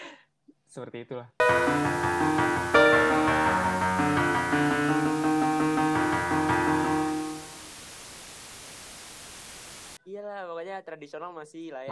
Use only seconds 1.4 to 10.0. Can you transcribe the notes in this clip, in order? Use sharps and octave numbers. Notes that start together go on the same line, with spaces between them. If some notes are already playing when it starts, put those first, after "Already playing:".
Already playing: B4 D#5
F2
D3
F2
F2
D#3
F2
F2
D#3 A#4 D5
D#2
D#3
D#2
F#2
F#2
F#2
D3
F2
F2
D3
D3
D#3
D#3
D#3
D#3
D#3
D#3
F2
F2
D#3
F2
D#3
D#3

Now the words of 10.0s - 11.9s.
Iyalah, pokoknya tradisional masih lah ya.